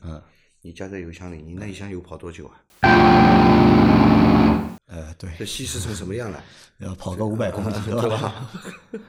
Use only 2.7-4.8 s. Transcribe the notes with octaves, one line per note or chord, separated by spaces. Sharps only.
D2 F3 G5